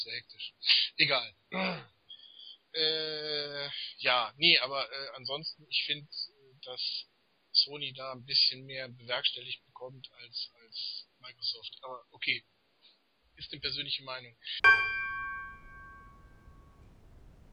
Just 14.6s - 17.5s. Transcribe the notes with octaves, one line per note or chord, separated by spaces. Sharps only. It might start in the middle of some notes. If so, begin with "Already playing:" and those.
C#6 G6 D7